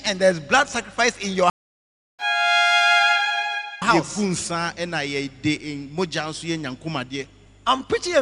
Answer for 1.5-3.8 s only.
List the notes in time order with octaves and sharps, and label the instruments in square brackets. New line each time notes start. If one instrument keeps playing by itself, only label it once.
[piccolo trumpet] F5 [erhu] G#5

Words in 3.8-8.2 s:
house. yɛgu nsa ɛna yɛde mogya nso yɛ nyankomadeɛ I'm preaching a